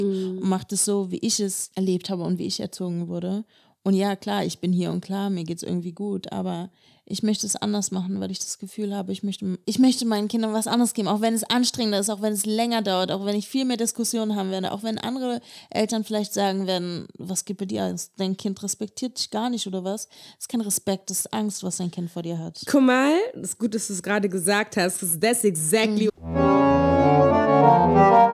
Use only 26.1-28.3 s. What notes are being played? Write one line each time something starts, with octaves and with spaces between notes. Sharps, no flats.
E2
G3 C#4 C#5
C#3
E2
F2
D3
F2 C#5
A3 D4 D5
D3 C#4 C#5
F3 A#3 A#4
E2
G3 G4
A#3 A#4